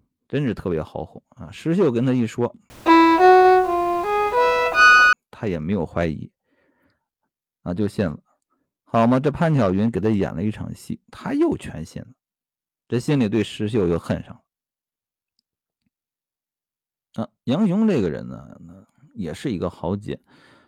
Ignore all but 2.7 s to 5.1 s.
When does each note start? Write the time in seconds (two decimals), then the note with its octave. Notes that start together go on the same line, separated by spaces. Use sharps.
2.87 E4
3.21 F#4
3.66 F4
4.06 G#4
4.35 B4 E5
4.75 D#6 F#6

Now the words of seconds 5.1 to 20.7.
他也没有怀疑，啊，就信了。好嘛，这潘巧云给他演了一场戏，他又全信了，这心里对石秀又恨上了。啊，杨雄这个人呢，也是一个豪杰，